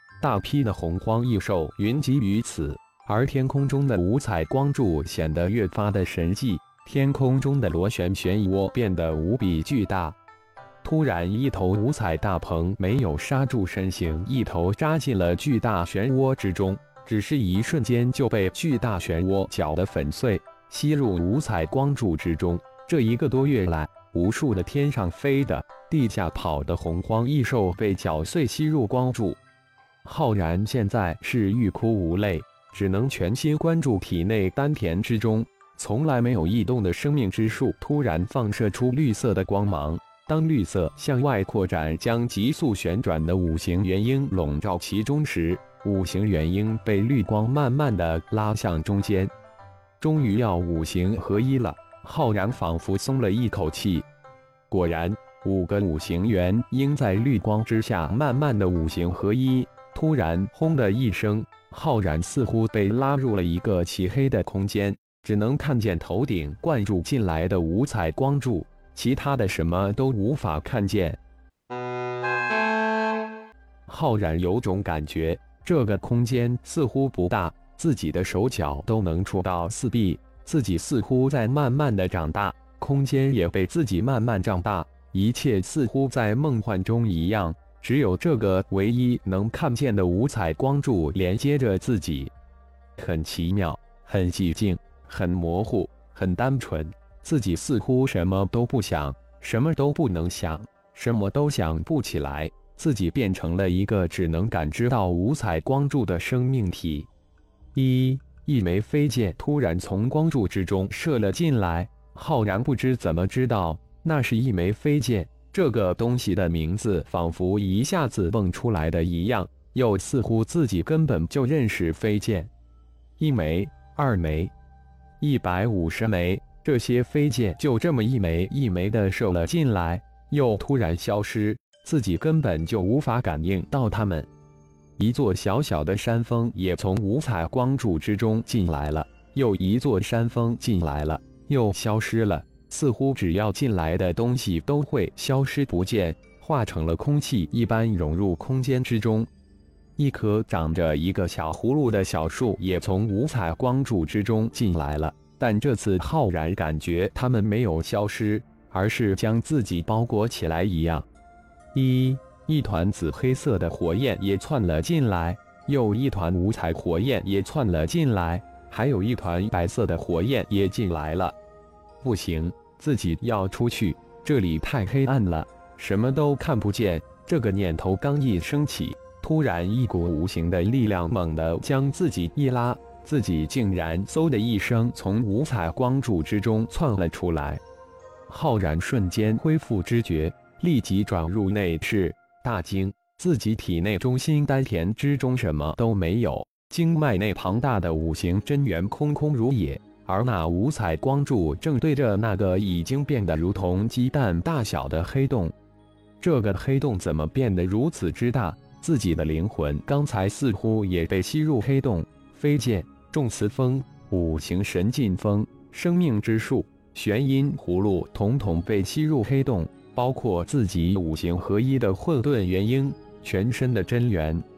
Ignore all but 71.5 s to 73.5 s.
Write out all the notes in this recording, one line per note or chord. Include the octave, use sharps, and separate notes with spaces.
B2
C5 G#5
A3